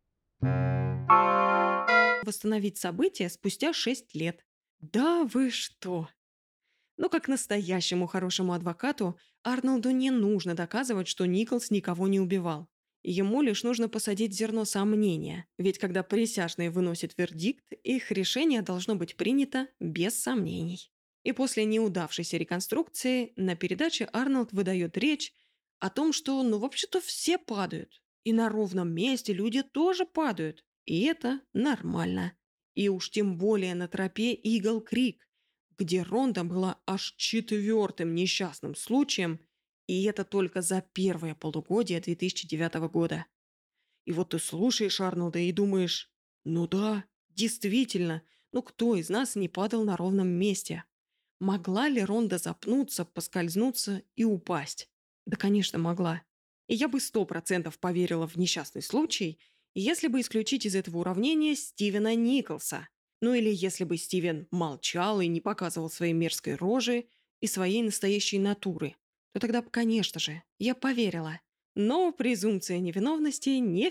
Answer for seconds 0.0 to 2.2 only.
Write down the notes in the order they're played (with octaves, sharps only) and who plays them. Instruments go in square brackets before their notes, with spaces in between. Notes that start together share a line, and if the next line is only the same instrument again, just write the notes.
[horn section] F#2 [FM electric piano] C3
[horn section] G3 C4 F4 [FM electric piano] A5 C#6 E6
[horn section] A3 B4 F5